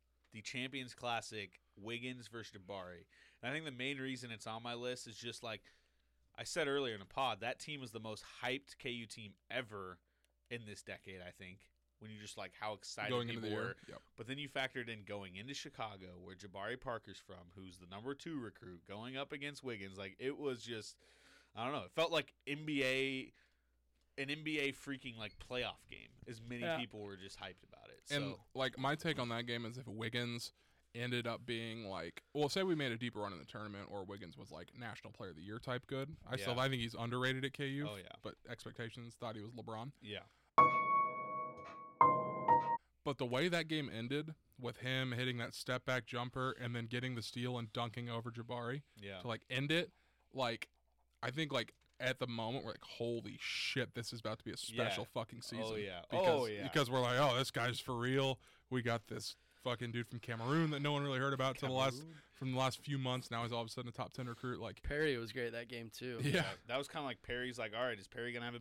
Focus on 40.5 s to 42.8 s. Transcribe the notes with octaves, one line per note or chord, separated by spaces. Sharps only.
C#6
C6
A#5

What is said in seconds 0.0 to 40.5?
the Champions Classic, Wiggins versus Jabari. And I think the main reason it's on my list is just like I said earlier in the pod, that team was the most hyped KU team ever in this decade, I think. When you just like how excited Going people were. yep. But then you factored in going into Chicago, where Jabari Parker's from, who's the number two recruit, going up against Wiggins. Like it was just I don't know. It felt like NBA an NBA freaking like playoff game. As many Yeah. people were just hyped about it. And so like my take on that game is if Wiggins ended up being like, well, say we made a deeper run in the tournament, or Wiggins was like National Player of the Year type good. I still I think he's underrated at KU. Oh, yeah. But expectations thought he was LeBron. yeah.